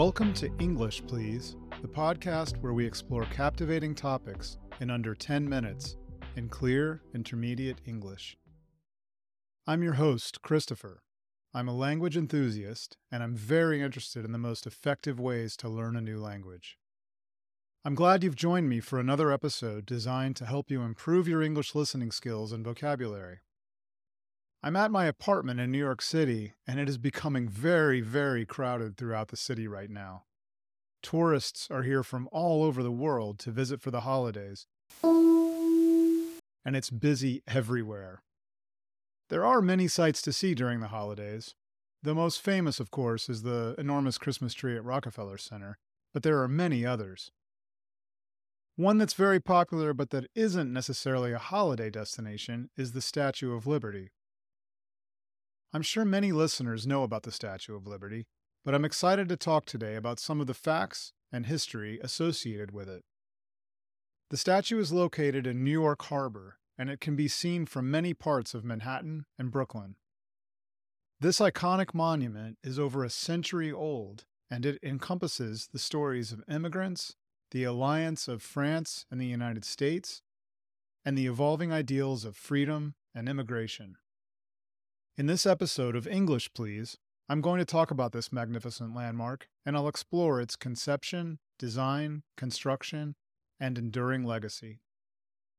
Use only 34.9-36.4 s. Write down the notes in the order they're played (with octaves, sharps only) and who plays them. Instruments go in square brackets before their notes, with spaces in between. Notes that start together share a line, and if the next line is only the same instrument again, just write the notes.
[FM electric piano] E4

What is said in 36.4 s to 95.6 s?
and it's busy everywhere. There are many sights to see during the holidays. The most famous, of course, is the enormous Christmas tree at Rockefeller Center, but there are many others. One that's very popular but that isn't necessarily a holiday destination is the Statue of Liberty. I'm sure many listeners know about the Statue of Liberty, but I'm excited to talk today about some of the facts and history associated with it. The statue is located in New York Harbor, and it can be seen from many parts of Manhattan and Brooklyn. This iconic monument is over a century old, and it encompasses the stories of immigrants, the alliance of France and the United States, and the evolving ideals of freedom and immigration. In this episode of English, Please, I'm going to talk about this magnificent landmark, and I'll explore its conception, design, construction, and enduring legacy.